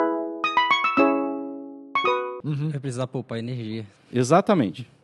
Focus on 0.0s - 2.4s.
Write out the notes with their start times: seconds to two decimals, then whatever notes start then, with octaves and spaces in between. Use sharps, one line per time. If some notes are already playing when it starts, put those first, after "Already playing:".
Already playing: E4 G#4 B4
0.44 D#6
0.57 B5
0.71 C#6
0.84 E6
0.97 C#4 E4 G#4 C#5 E6
1.95 C#6
2.04 F#4 B4 D#6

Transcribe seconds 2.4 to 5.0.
Uhum. Vai precisar poupar energia. Exatamente.